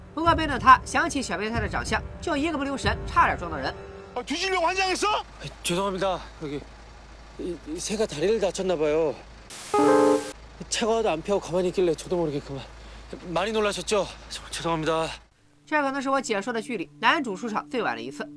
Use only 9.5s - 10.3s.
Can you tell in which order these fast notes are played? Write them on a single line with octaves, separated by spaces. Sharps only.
G#4 D4 A4 C5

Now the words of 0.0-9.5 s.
不过，没等他想起小变态的长相，就一个不留神，差点撞到人。 아, 뒤지려고 환장했어? 죄송합니다. 여기 이, 이 새가 다리를 다쳤나 봐요.